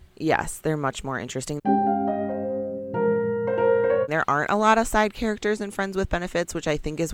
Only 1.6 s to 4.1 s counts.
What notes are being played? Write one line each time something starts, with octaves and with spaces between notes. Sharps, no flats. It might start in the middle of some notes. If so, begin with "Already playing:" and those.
G#3 C#4 G4 G5
F5
D#5
C5
A#2 F3 G#3 A#4
C5
A#4
C5
C#5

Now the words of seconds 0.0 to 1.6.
Yes, they're much more interesting.